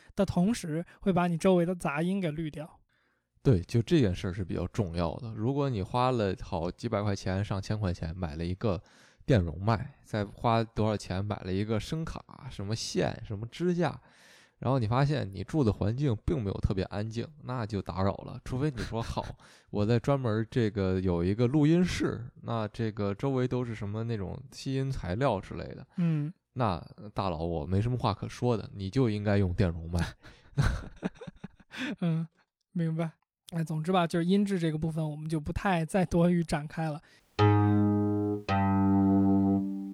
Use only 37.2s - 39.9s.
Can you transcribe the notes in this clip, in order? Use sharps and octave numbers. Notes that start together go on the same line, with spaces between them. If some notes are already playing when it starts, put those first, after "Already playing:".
G#2
G2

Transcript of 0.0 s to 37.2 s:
的同时会把你周围的杂音给滤掉。对，就这件事儿是比较重要的。如果你花了好几百块钱、上千块钱买了一个电容麦，再花多少钱买了一个声卡、什么线、什么支架。然后你发现你住的环境并没有特别安静，那就打扰了。除非你说好，我在专门这个有一个录音室，那这个周围都是什么那种吸音材料之类的，嗯，那大佬我没什么话可说的，你就应该用电容麦。嗯，明白。哎，总之吧，就是音质这个部分，我们就不太再多于展开了。